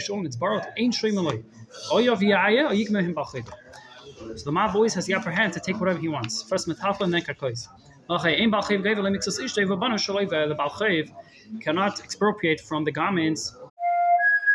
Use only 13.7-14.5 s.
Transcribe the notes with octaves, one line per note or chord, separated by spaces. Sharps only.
F5
G#6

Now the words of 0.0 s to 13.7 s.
it's borrowed. Ain't shrim aloi. Oyav yaya, or yikmeh him bachid. So the Mav always has the upper hand to take whatever he wants. First metafla and then karkois. The balchiv cannot expropriate from the garments